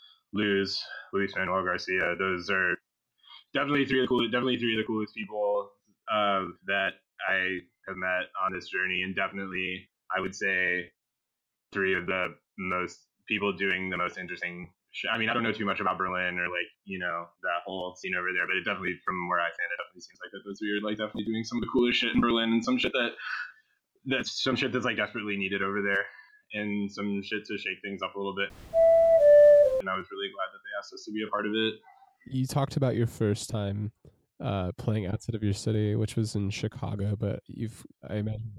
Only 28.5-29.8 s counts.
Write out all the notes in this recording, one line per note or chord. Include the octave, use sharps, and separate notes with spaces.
E5
D5
C5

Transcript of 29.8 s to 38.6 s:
And I was really glad that they asked us to be a part of it. You talked about your first time uh, playing outside of your city, which was in Chicago, but you've I imagine